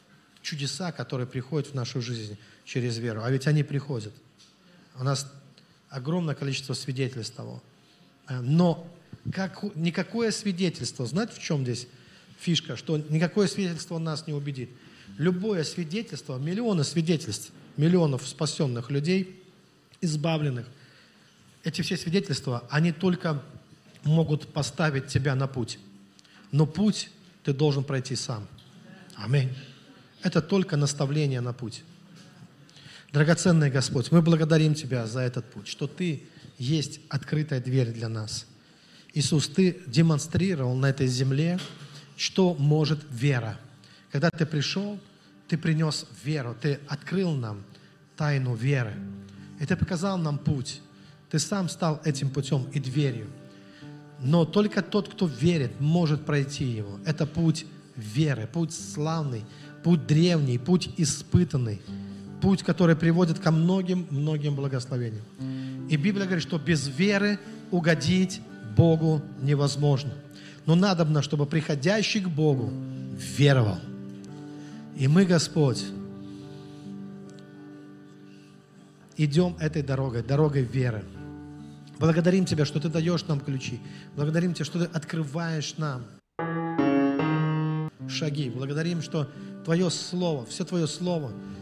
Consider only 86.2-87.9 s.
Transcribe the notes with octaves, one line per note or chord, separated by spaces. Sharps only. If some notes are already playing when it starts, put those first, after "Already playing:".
E3
C#3
D#3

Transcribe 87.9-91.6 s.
шаги. Благодарим, что Твое Слово, все Твое Слово,